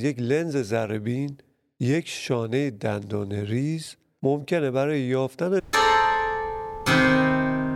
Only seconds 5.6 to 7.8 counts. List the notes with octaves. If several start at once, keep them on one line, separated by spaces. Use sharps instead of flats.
G#4 A4 C5 D5 A#5
C3 D#3 C4 B5